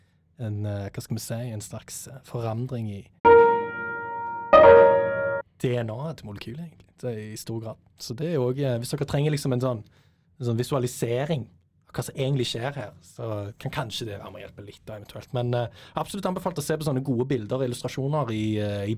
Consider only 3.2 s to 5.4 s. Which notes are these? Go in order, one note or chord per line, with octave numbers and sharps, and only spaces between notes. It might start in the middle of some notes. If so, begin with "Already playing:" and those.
A#4
D#5
A#4 C#5